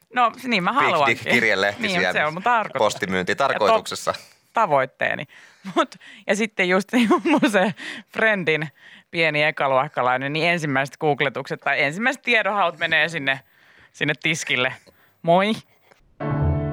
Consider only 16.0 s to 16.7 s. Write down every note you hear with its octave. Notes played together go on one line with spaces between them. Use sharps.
D3 A3 E4 A4
C3
E2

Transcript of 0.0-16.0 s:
No niin mä Big haluankin. dick kirjelehti niin, siellä se on mun tarkoitus. postimyynti tarkoituksessa. Tavoitteeni. Mut, ja sitten just mun se friendin pieni ekaluokkalainen, niin ensimmäiset googletukset tai ensimmäiset tiedonhaut menee sinne, sinne tiskille. Moi.